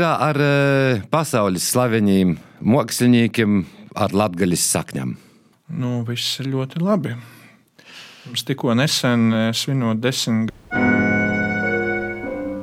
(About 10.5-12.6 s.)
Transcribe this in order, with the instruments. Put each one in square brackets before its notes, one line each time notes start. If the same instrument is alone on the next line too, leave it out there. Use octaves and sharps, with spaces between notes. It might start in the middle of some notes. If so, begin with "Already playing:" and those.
[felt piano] F1 B2 D3 [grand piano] G#2 B3 [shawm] F#5
[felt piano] F4 A#4 C#5
G2 C5